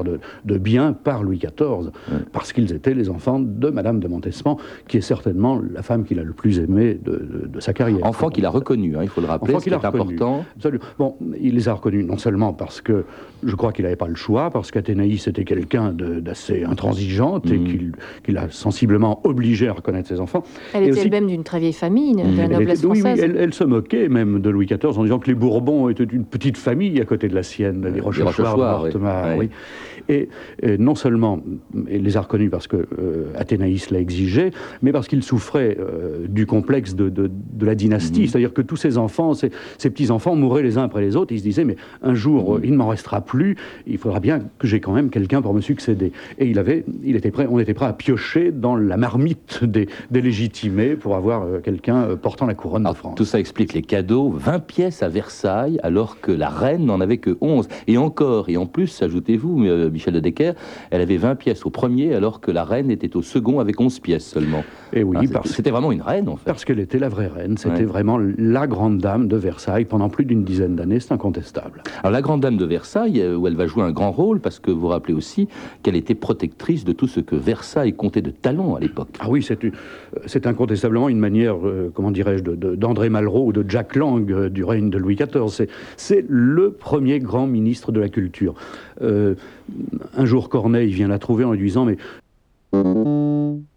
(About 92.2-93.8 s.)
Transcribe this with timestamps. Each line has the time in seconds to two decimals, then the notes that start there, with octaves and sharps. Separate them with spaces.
92.73 G2
92.84 F#2
92.94 A2
93.05 D3